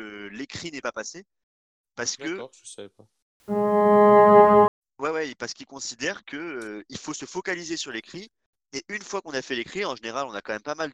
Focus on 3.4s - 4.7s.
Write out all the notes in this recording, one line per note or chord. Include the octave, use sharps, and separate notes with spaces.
G#3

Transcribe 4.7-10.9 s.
Ouais, ouais, parce qu'ils considèrent que euh, il faut se focaliser sur l'écrit. Et une fois qu'on a fait l'écrit, en général, on a quand même pas mal